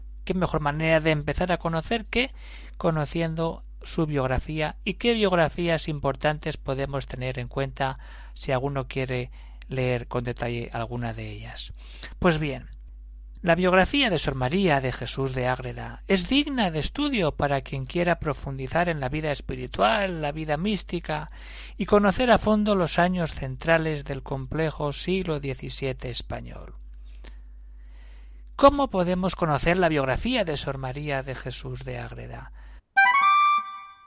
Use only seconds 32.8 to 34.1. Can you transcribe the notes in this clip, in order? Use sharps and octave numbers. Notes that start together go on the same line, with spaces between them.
G5
B5
C#6
D6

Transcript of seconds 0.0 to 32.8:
¿Qué mejor manera de empezar a conocer que conociendo su biografía y qué biografías importantes podemos tener en cuenta si alguno quiere leer con detalle alguna de ellas. Pues bien, la biografía de Sor María de Jesús de Ágreda es digna de estudio para quien quiera profundizar en la vida espiritual, la vida mística y conocer a fondo los años centrales del complejo siglo XVII español. ¿Cómo podemos conocer la biografía de Sor María de Jesús de Ágreda?